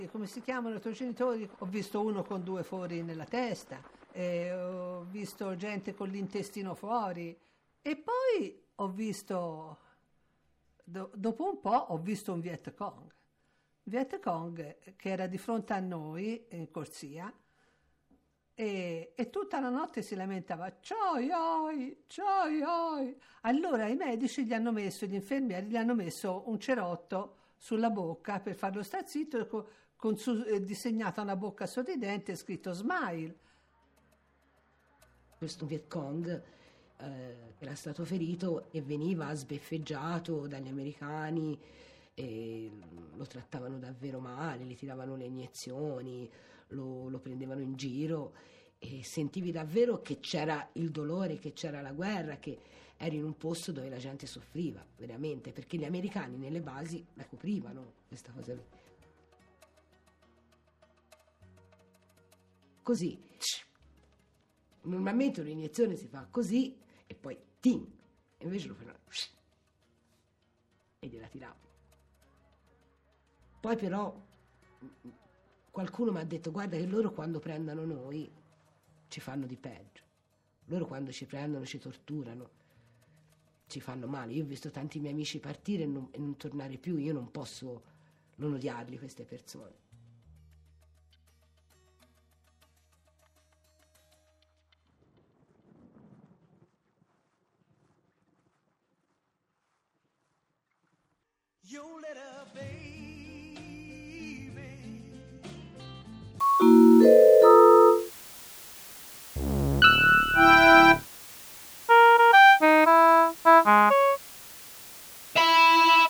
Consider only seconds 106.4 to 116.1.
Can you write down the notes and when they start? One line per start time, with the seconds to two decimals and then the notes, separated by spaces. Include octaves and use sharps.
106.41 C#6
106.60 A#3 E4 F#4
107.00 A4 B4 C5 D#5
107.42 F4 A4 B4 A#5 D#6 E6
109.36 C#2
109.82 D1 E6 F#6
110.36 E4 G5
111.90 A#4
112.19 A#4
112.33 G5
112.62 D#4
112.86 E4
113.46 E4
113.66 G#3
113.90 C#5
115.37 E5 B5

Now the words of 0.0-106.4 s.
come si chiamano i tuoi genitori. Ho visto uno con due fori nella testa, ho visto gente con l'intestino fuori e poi ho visto, do, dopo un po' ho visto un Viet Cong. Viet Cong che era di fronte a noi in corsia e, e, tutta la notte si lamentava cioi oi, cioi oi. Allora i medici gli hanno messo, gli infermieri gli hanno messo un cerotto sulla bocca per farlo star zitto con, con su, eh, disegnata una bocca sorridente e scritto smile. Questo Viet Cong eh, era stato ferito e veniva sbeffeggiato dagli americani lo trattavano davvero male, gli tiravano le iniezioni, lo, lo prendevano in giro e sentivi davvero che c'era il dolore, che c'era la guerra, che eri in un posto dove la gente soffriva, veramente, perché gli americani nelle basi la coprivano questa cosa lì. Così Normalmente un'iniezione si fa così e poi ting, e invece lo fanno e gliela tiravano. Poi però qualcuno mi ha detto guarda che loro quando prendono noi ci fanno di peggio. Loro quando ci prendono ci torturano, ci fanno male. Io ho visto tanti miei amici partire e non, e non tornare più, io non posso non odiarli queste persone.